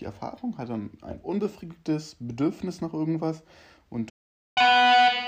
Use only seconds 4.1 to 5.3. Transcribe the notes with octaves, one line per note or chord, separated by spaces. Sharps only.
B4 F#5